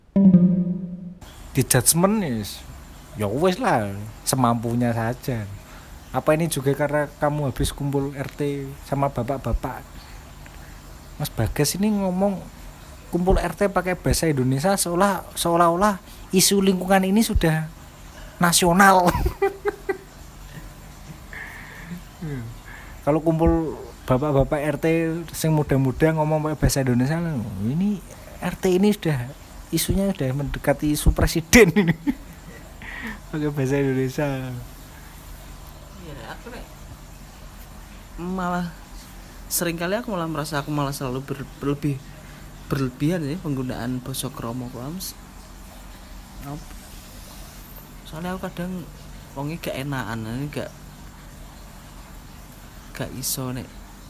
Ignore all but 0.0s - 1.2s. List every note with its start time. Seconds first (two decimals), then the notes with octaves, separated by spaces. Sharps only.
0.16 G3
0.25 F#3
0.34 F3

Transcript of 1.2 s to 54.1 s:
di judgement yes. ya wes lah semampunya saja apa ini juga karena kamu habis kumpul RT sama bapak-bapak Mas Bagas ini ngomong kumpul RT pakai bahasa Indonesia seolah seolah-olah isu lingkungan ini sudah nasional. Kalau kumpul bapak-bapak RT yang muda-muda ngomong pakai bahasa Indonesia, ini RT ini sudah isunya sudah mendekati isu presiden ini. pakai bahasa Indonesia. Iya, aku nek malah sering kali aku malah merasa aku malah selalu ber- berlebih berlebihan ya penggunaan basa kromo kwams soalnya aku kadang wongi gak enakan ini gak gak iso nek